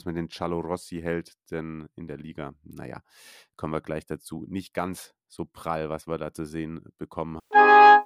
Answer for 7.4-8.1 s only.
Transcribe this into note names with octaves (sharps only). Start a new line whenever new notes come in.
C4 D#4 G4 G#4 G#5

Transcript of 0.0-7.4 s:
es mit den Cialo Rossi hält, denn in der Liga, naja, kommen wir gleich dazu, nicht ganz so prall, was wir da zu sehen bekommen